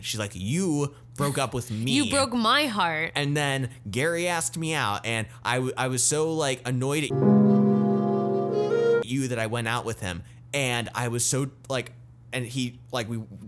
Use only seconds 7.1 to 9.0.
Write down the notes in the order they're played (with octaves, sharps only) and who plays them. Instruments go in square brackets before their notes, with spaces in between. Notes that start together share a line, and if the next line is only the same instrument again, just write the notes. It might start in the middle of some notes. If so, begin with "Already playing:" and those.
Already playing: [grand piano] A#2 C#3 [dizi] G4
[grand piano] G#3 B3
[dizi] A#4
G#4
A#4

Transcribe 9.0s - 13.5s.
you that I went out with him. And I was so like, and he like we